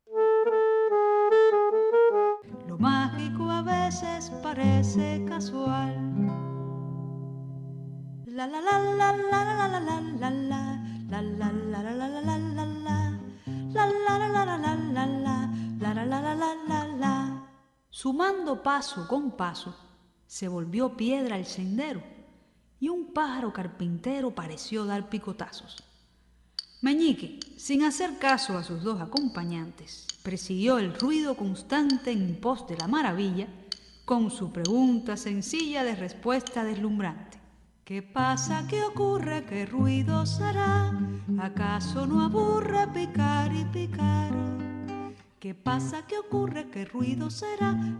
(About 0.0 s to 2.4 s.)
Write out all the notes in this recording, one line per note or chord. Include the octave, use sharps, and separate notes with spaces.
A4
A#4
A4
G#4
A4
G#4
A4
A#4
G#4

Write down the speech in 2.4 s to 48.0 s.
lo mágico a veces parece casual. La la la la la la la la la la la la la la la la la la la la la la la la la la la la la la la Sumando paso con paso, se volvió piedra el sendero y un pájaro carpintero pareció dar picotazos. Meñique, sin hacer caso a sus dos acompañantes, persiguió el ruido constante en pos de la maravilla con su pregunta sencilla de respuesta deslumbrante. ¿Qué pasa? ¿Qué ocurre? ¿Qué ruido será? ¿Acaso no aburre picar y picar? ¿Qué pasa? ¿Qué ocurre? ¿Qué ruido será?